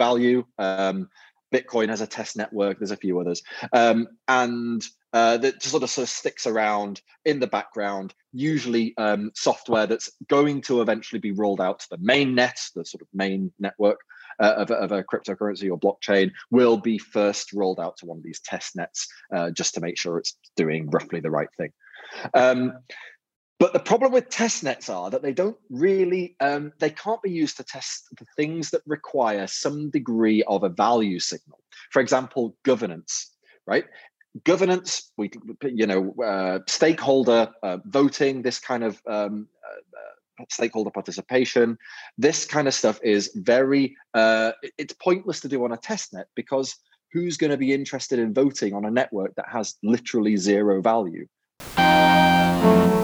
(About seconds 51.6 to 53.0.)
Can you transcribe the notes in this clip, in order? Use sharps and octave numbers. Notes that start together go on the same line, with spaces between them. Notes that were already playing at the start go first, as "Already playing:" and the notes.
F2 F3 D#4 G5
E3 F#3 A3